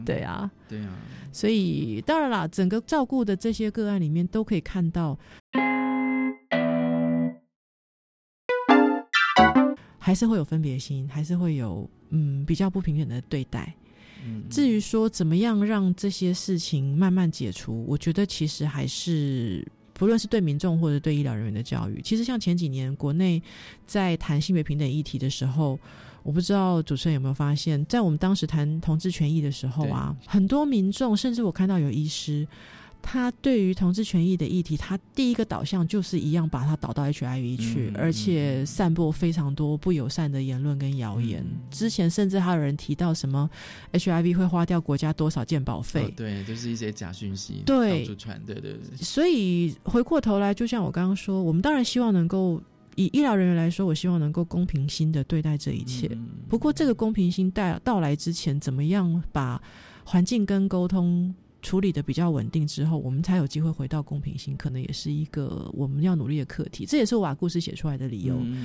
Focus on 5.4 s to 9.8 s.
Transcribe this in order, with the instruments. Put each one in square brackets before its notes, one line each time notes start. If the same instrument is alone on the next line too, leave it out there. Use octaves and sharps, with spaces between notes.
[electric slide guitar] C4 G#4
E3 B3 D5 E5
[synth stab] B4
C4 D4 G#4 A#4 F5 A5
D6 E6 F6 G6 A6 B6
D#2 A3 E4 C#5 F#5 B5
C4 D4